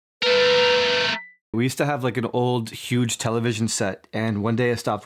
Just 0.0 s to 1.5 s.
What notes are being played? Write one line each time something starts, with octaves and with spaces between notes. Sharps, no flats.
A3 A#4 B4